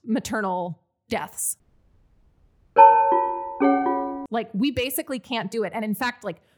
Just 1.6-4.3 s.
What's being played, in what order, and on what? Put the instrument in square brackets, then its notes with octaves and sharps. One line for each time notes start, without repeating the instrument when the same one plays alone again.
[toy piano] A#4 C#5 A5 A#5
F4
C#4 G#4 C#5 F#5
F4